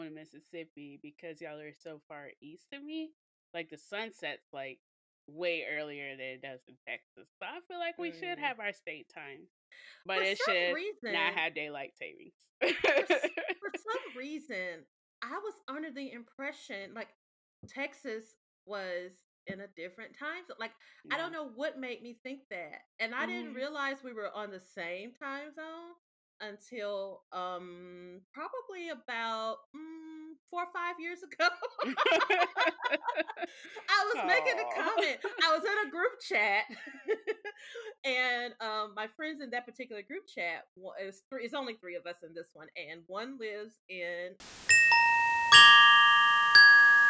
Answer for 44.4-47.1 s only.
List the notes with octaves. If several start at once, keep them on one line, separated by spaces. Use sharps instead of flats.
A#6 E7
A#5
D6 G#6 A#6 F7 G7
G#6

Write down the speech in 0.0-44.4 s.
to Mississippi, because y'all are so far east of me, like the sun sets like way earlier than it does in Texas. So I feel like we should Mm. have our state time, but For it should reason- not have daylight savings. for some reason, I was under the impression like Texas was in a different time zone. Like I don't know what made me think that, and I didn't Mhm. realize we were on the same time zone until um probably about mm, four or five years ago. I was making a comment. I was in a group chat, and um, my friends in that particular group chat is three. It's only three of us in this one, and one lives in